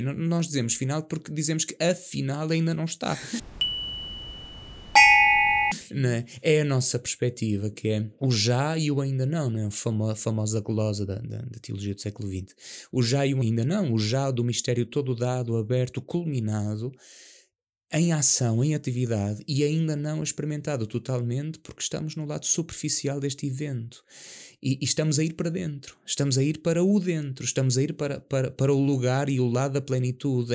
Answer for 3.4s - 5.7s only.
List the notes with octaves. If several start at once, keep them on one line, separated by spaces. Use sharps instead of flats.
F#7
G#5 A5 B6 C#7 D#7 F7